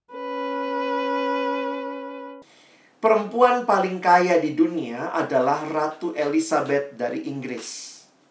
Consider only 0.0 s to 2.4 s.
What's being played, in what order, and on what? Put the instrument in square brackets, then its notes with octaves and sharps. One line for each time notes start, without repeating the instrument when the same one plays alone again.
[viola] C#4 B4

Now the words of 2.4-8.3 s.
Perempuan paling kaya di dunia adalah Ratu Elizabeth dari Inggris.